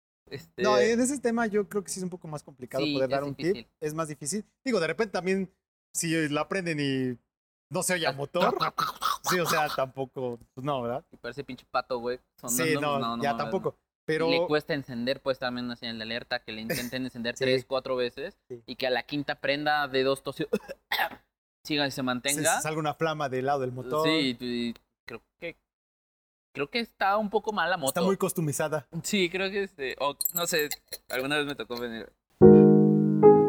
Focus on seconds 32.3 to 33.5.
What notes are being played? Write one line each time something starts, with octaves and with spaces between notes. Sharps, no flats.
D#3 G#3 F#4 A#4
G#4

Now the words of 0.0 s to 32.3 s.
Este, No, en ese tema yo creo que sí es un poco más complicado Sí, poder dar un tip. difícil. Es más difícil. Digo, de repente también, si la aprenden y no se oye a motor, sí, o sea, tampoco, pues no, ¿verdad? y parece pinche pato, güey. Sí, sonando, no, pues, ya tampoco. no. Pero Y le cuesta encender, pues también una señal de alerta que le intenten encender Sí. tres, cuatro veces Sí. y que a la quinta prenda de dos tosios siga y se se mantenga. salga una flama del lado del motor. Sí, y que creo que está un poco mal la moto. Está muy customizada. Sí, creo que este, o no sé, alguna vez me tocó venir.